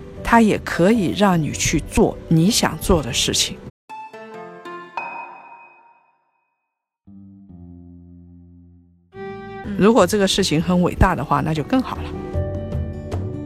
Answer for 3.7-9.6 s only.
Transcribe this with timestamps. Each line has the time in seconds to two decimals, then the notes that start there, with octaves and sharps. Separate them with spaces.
3.89 A5
4.13 A3
4.34 F3
4.65 F4
4.97 A#5
7.07 G2
7.49 F2
9.14 G#1 A2 G3 G4